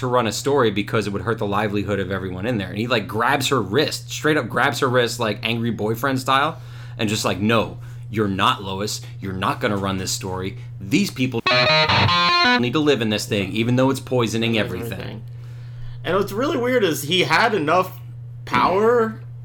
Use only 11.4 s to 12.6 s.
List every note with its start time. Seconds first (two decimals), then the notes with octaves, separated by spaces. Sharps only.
11.47 F#4 D#5
11.66 A#4 D#5
11.89 B1 G2
12.08 F3
12.29 F4
12.45 B3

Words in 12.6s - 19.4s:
need to live in this thing even though it's poisoning everything. And what's really weird is he had enough power,